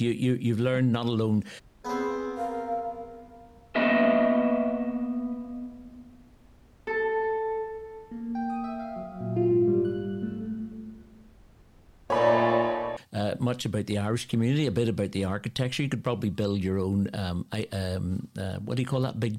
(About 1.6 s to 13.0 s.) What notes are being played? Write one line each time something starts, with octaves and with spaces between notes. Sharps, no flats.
B3 C4 G#4
A#4 F5
A#3 B3 D#5 E5
A4
A#3
G5
D#6
E5
F5
F#3
A#2
F4
G#2
G3
F#6
A3
A#2 A3 D#4 C#5 D5 G#5 B5